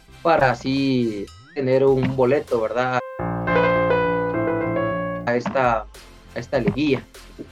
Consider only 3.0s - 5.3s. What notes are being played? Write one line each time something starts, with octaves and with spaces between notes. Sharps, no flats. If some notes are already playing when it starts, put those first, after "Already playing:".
Already playing: C5
A#1
A#1 C5
B4
C5
A#1
B4
A#1
A2 C5
B4
A#1 C5
C#5
A#1